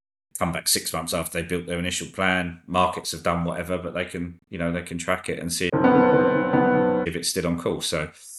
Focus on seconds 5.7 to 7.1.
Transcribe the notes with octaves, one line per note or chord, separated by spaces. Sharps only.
B1 C4
B3
C4
B1 C4
B1 B3